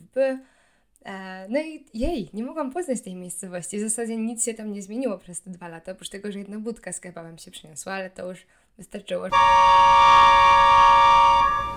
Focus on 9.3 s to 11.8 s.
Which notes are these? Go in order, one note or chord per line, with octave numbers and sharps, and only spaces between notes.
C#5 A#5 D6